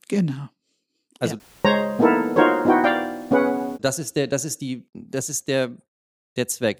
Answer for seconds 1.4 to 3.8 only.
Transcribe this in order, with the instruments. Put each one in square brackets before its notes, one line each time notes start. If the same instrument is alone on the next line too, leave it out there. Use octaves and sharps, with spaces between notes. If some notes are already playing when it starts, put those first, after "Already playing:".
[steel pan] G#3 C5 C#5 A#5
A#3 B3 D#4 E4 A4 A#4
D#4 F4 F#4 A#4 C5 C#5
B3 D#4 E4 F#4 G5
D5 F5 G5
B3 C#4 G#4 B4 F#5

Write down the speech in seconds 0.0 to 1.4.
Genau. Also Ja.